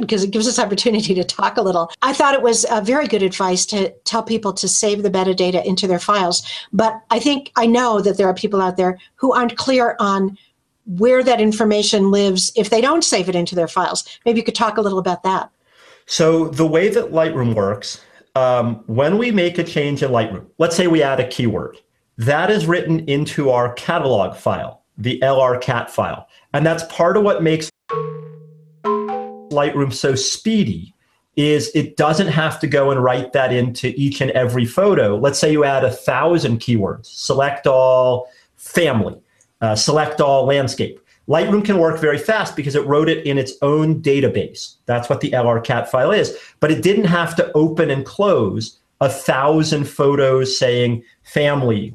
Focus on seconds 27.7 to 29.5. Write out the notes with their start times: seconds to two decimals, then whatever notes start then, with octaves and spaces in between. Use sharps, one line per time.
27.89 D#3 A4 A#4 C#6
28.84 A3 G#4 B5 C6
29.08 B4 G5